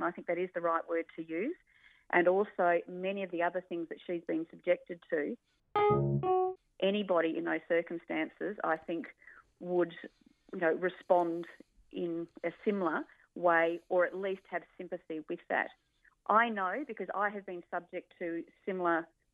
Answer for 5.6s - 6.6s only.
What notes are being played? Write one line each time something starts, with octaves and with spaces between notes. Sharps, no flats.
G#4
C#2
F#4